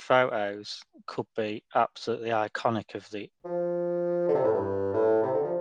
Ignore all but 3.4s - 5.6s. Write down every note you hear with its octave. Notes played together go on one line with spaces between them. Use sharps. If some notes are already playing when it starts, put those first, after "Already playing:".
F3
D3
C3
A2
G2
A2
C3
D3
F3